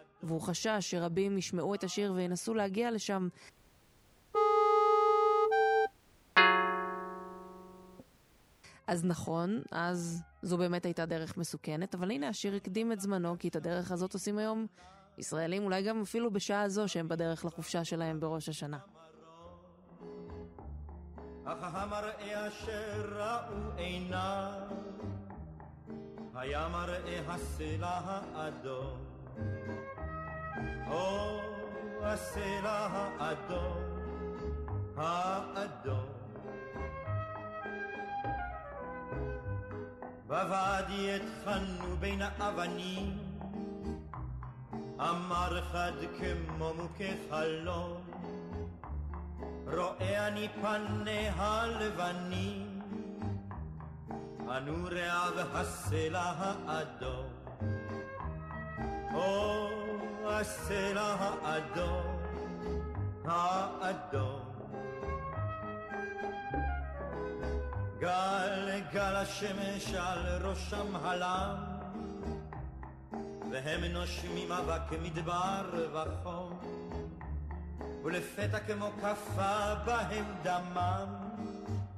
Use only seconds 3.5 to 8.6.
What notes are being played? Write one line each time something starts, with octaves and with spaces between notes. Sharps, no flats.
G#4 A4
G5
F#3 F4 G#4